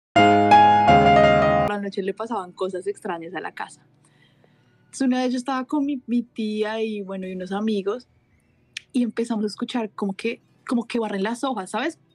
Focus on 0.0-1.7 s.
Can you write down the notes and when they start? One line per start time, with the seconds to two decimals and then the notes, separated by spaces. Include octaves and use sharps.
0.15 G#2 G#3 F5
0.51 G#5
0.87 D#2 C#3 G#3 F5
1.06 F5
1.16 D#5
1.24 F5
1.42 D#5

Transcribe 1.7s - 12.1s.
la noche le pasaban cosas extrañas a la casa una vez yo estaba con mi, tía y bueno, y unos amigos y empezamos a escuchar como que, como que barren las hojas, ¿sabes?